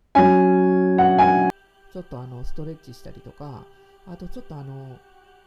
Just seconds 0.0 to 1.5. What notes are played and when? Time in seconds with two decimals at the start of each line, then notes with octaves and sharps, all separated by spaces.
0.15 F#3 C#4 G#5
0.98 F#5
1.18 G#5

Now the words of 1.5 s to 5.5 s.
ちょっとあの、ストレッチしたりとか、あとちょっとあの、